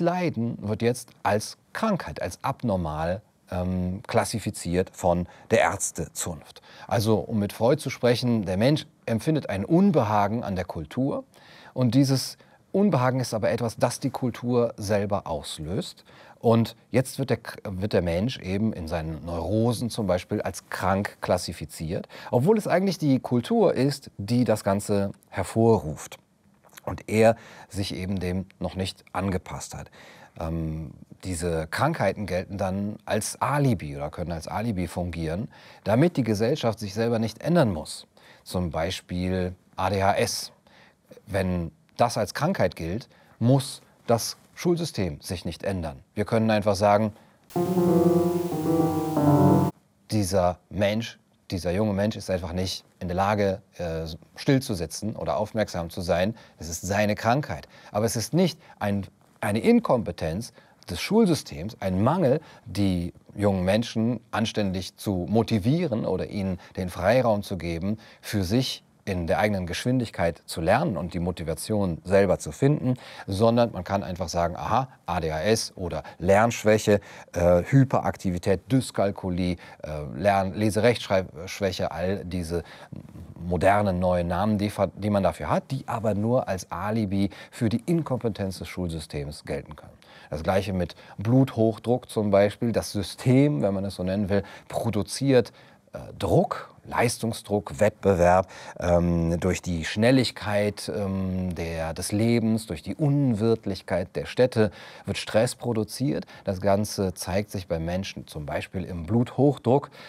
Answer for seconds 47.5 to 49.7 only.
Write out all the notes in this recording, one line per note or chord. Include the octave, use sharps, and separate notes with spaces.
F3
F#3
F3
E3
D#3
E3
D#3
D3
C#3
F#3
E3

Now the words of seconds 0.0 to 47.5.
Leiden wird jetzt als Krankheit, als abnormal ähm, klassifiziert von der Ärztezunft. Also um mit Freud zu sprechen, der Mensch empfindet ein Unbehagen an der Kultur und dieses Unbehagen ist aber etwas, das die Kultur selber auslöst. Und jetzt wird der, wird der Mensch eben in seinen Neurosen zum Beispiel als krank klassifiziert, obwohl es eigentlich die Kultur ist, die das Ganze hervorruft. Und er sich eben dem noch nicht angepasst hat. Ähm, diese Krankheiten gelten dann als Alibi oder können als Alibi fungieren, damit die Gesellschaft sich selber nicht ändern muss. Zum Beispiel ADHS. Wenn das als Krankheit gilt, muss das Schulsystem sich nicht ändern. Wir können einfach sagen,